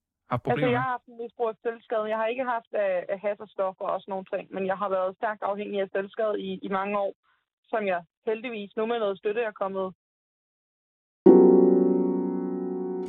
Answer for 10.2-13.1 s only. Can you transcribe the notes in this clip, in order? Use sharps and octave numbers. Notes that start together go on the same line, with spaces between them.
F#3 G3 B3 C#4 F4 A4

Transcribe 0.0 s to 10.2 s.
haft problemer Altså, jeg har haft en misbrug af selvskade. Jeg har ikke haft af, af has og stoffer og sådan nogle ting, men jeg har været stærkt afhængig af selvskade i, i mange år, som jeg heldigvis nu med noget støtte er kommet